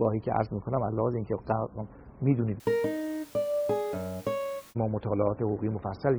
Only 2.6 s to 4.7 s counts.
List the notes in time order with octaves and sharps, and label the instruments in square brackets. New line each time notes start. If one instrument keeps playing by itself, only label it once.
[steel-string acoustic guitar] A#4
D#4
D5
G#4
F#2
C#5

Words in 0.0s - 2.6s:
واهی که عرض می‌کنم از اینکه می‌دونید